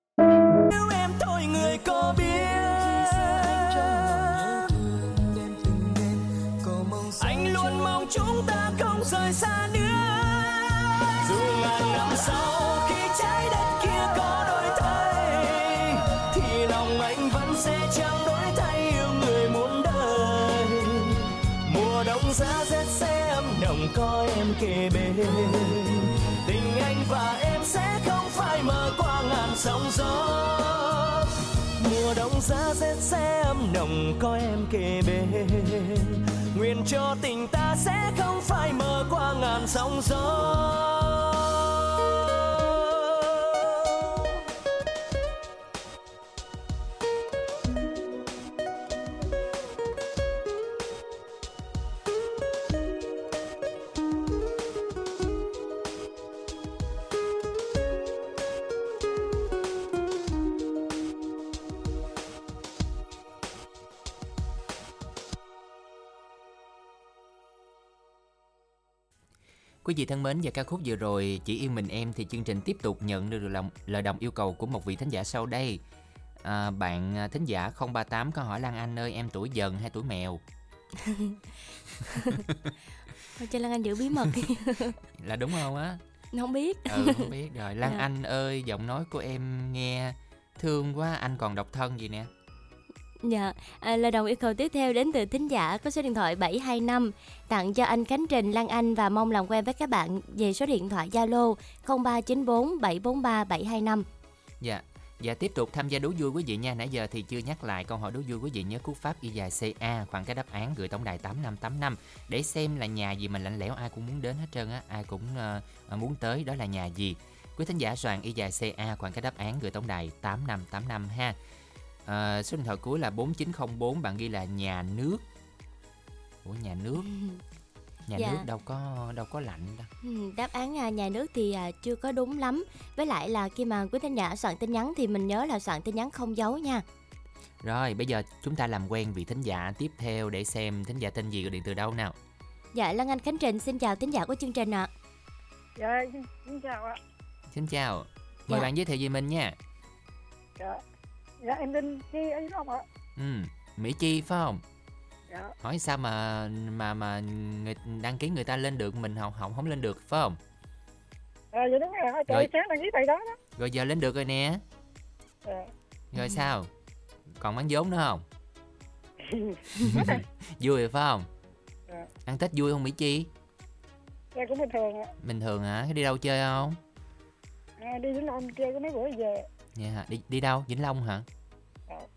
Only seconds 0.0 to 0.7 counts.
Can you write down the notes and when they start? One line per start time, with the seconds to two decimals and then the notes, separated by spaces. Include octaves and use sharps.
0.18 G#2 E4
0.49 E3 G#3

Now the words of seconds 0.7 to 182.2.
rời xa nữa. Dù ngàn năm sau khi trái đất kia có đổi thay, thì lòng anh vẫn sẽ chẳng đổi thay yêu người muốn đời. Mùa đông giá rét sẽ ấm nồng có em kề bên tình anh và em sẽ không phải mơ qua ngàn sóng gió mùa đông giá rét sẽ ấm nồng, có em kề bên. Nguyện cho tình ta sẽ không phải mờ qua ngàn sóng gió. Quý vị thân mến và ca khúc vừa rồi Chỉ yêu mình em thì chương trình tiếp tục nhận được lòng, lời đồng yêu cầu của một vị thính giả sau đây. À, Bạn à, thính giả 038 có hỏi Lan Anh ơi em tuổi dần hay tuổi mèo? Thôi cho Lan Anh giữ bí mật Là đúng không á? Không biết. Ừ không biết. Rồi Lan Dạ. Anh ơi giọng nói của em nghe thương quá anh còn độc thân gì nè Dạ, à, lời đồng yêu cầu tiếp theo đến từ thính giả có số điện thoại 725 tặng cho anh Khánh Trình, Lan Anh và mong làm quen với các bạn về số điện thoại Zalo 0394 743 725. Dạ và tiếp tục tham gia đố vui quý vị nha. Nãy giờ thì chưa nhắc lại câu hỏi đố vui quý vị nhớ cú pháp y dài CA Khoảng cái đáp án gửi tổng đài 8585 Để xem là nhà gì mà lạnh lẽo ai cũng muốn đến hết trơn á Ai cũng uh, muốn tới đó là nhà gì. Quý thính giả soạn y dài CA khoảng cái đáp án gửi tổng đài 8585 ha. Ờ, Số điện thoại cuối là 4904 Bạn ghi là nhà nước Ủa nhà nước Nhà Dạ. nước đâu có đâu có lạnh đâu Ừ, đáp án à, nhà nước thì à, chưa có đúng lắm. Với lại là khi mà quý thính giả soạn tin nhắn thì mình nhớ là soạn tin nhắn không dấu nha. Rồi bây giờ chúng ta làm quen vị thính giả tiếp theo Để xem thính giả tên gì gọi điện từ đâu nào Dạ, Lan Anh Khánh Trình xin chào thính giả của chương trình ạ. Dạ, xin, xin chào ạ. Xin chào Mời Dạ. bạn giới thiệu về mình nha Dạ, dạ em tên Chi ấy không ạ? Ừ, Mỹ Chi phải không? Dạ, Hỏi sao mà mà mà người, đăng ký người ta lên được mình không không không lên được phải không? à, dạ đúng rồi, Rồi. trời sáng đăng ký tại đó đó. Rồi giờ lên được rồi nè. Dạ. Rồi sao? Còn bán vốn nữa không? vui rồi phải không? Dạ. Ăn Tết vui không Mỹ Chi? Dạ cũng bình thường ạ. Bình thường hả? Đi đâu chơi không? À, đi Vĩnh Long chơi có mấy bữa về. Dạ hả? Đi đi đâu? Vĩnh Long hả? Dạ.